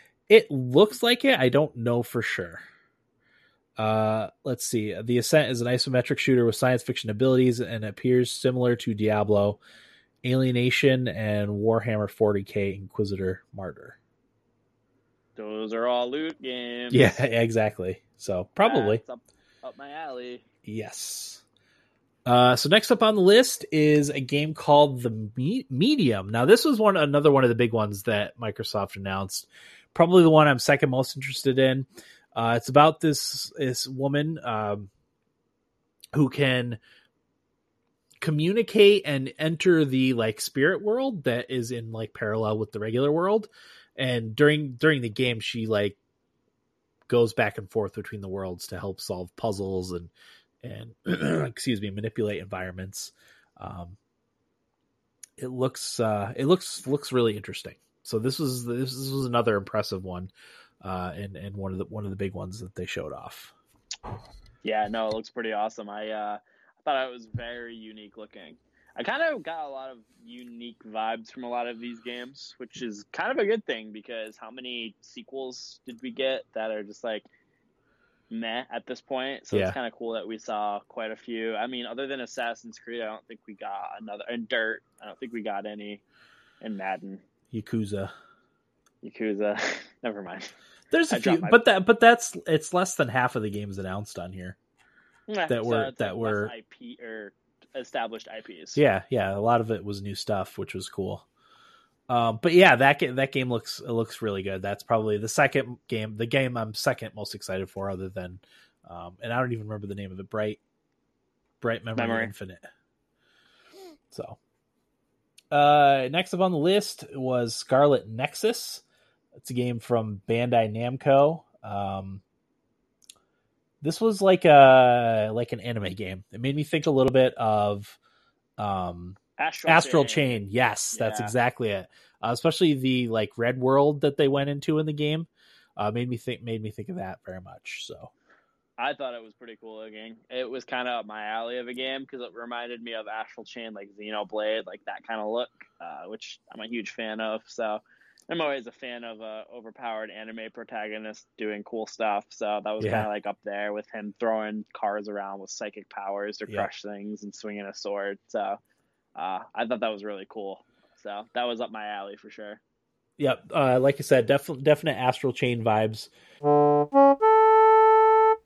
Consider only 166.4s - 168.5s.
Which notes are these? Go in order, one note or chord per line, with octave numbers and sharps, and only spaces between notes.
D3
C#4
A4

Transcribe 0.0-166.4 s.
It looks like it. I don't know for sure. Uh, let's see. The Ascent is an isometric shooter with science fiction abilities and appears similar to Diablo, Alienation, and Warhammer 40k Inquisitor Martyr. Those are all loot games. Yeah, exactly. So probably up, up my alley. Yes. Uh, so next up on the list is a game called the Me- Medium. Now this was one another one of the big ones that Microsoft announced probably the one I'm second most interested in. Uh, it's about this this woman um, who can communicate and enter the like spirit world that is in like parallel with the regular world and during during the game she like goes back and forth between the worlds to help solve puzzles and and excuse me manipulate environments um it looks uh it looks looks really interesting so this was this, this was another impressive one, uh, and and one of the one of the big ones that they showed off. Yeah, no, it looks pretty awesome. I uh, I thought it was very unique looking. I kind of got a lot of unique vibes from a lot of these games, which is kind of a good thing because how many sequels did we get that are just like meh at this point. So Yeah. it's kind of cool that we saw quite a few. I mean, other than Assassin's Creed, I don't think we got another. And Dirt, I don't think we got any. And Madden, Yakuza. Yakuza, never mind. There's a I few, but that but that's it's less than half of the games announced on here. Yeah, That so were- that were- IP or established IPs. Yeah, yeah, a lot of it was new stuff, which was cool. Um, but yeah, that game that game looks it looks really good. That's probably the second game, the game I'm second most excited for, other than, um, and I don't even remember the name of it. Bright, Bright Memory, Memory. Infinite. So, uh, next up on the list was Scarlet Nexus. It's a game from Bandai Namco. Um, this was like a like an anime game. It made me think a little bit of um, Astral, Astral Chain. Chain. Yes, that's exactly it. Uh, especially the like red world that they went into in the game uh, made me think made me think of that very much. So I thought it was pretty cool looking. It was kind of my alley of a game because it reminded me of Astral Chain, like Xenoblade, like that kind of look, uh, which I'm a huge fan of. So I'm always a fan of a overpowered anime protagonist doing cool stuff. So that was Yeah. kind of like up there with him throwing cars around with psychic powers to Yeah. crush things and swinging a sword. So uh, I thought that was really cool. So that was up my alley for sure. Yep. Uh, like I said, definitely definite astral chain vibes.